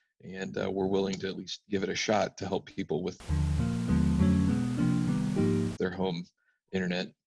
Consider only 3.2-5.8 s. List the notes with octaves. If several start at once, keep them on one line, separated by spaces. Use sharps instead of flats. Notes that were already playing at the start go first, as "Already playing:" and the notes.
D#2 D3 F3
A#2 F3 A#3
D#2 D3 F3 G#3 B3
F2 D3 F#3 A3 C#4
B2 G#3 B3
C3 F3 A#3 D4
C3 D#3 G3 B3
G#2 F3 A#3 D#4 G4